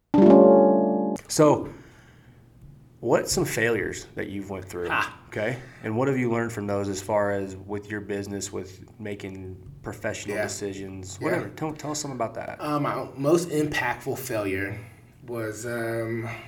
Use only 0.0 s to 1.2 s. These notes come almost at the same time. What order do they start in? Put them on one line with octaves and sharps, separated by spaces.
D4 G3 F4 A3 C#4